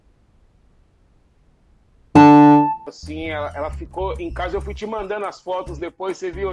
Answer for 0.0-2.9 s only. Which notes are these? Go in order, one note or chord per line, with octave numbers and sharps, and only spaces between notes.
D3 A5